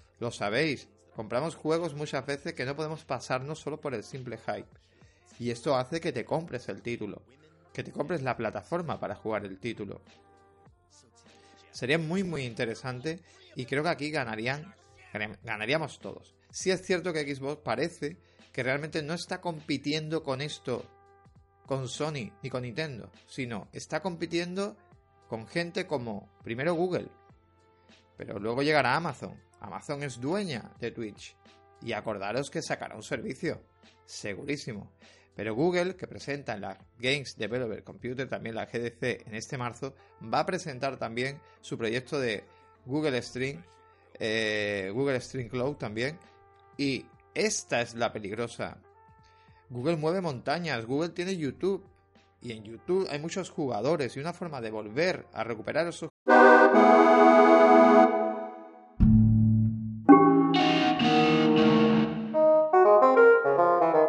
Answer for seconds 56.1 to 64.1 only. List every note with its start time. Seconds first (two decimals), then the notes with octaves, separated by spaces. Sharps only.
56.29 B3 D#4 G4 B4 C5
56.74 A3 B3 E4 G#4 F#5
59.00 A2 D3
60.09 E3 C#4 G4
60.56 D#4 F#4
61.01 D#3 E3 A#3 F#5
61.58 D#2 A3
62.34 D#4
62.73 F#4
62.85 G#3
63.02 C4
63.17 A#4
63.45 C#3
63.58 F3
63.81 E3
63.94 D#3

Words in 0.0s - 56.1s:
Lo sabéis. Compramos juegos muchas veces que no podemos pasarnos solo por el simple hype. Y esto hace que te compres el título. Que te compres la plataforma para jugar el título. Sería muy muy interesante y creo que aquí ganarían ganaríamos todos. Si es cierto que Xbox parece que realmente no está compitiendo con esto, con Sony ni con Nintendo, sino está compitiendo con gente como primero Google, pero luego llegará Amazon. Amazon es dueña de Twitch y acordaros que sacará un servicio, segurísimo. Pero Google, que presenta en la Games Developer Computer, también la GDC en este marzo, va a presentar también su proyecto de Google Stream, eh, Google Stream Cloud también, y esta es la peligrosa. Google mueve montañas, Google tiene YouTube. Y en YouTube hay muchos jugadores y una forma de volver a recuperar a esos